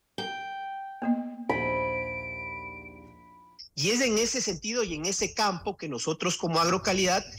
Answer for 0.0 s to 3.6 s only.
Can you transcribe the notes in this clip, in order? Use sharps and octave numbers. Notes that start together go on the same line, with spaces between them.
G5
A#3 B3 D#5
A#1 D#2 F3 D#4 E4 B5 D7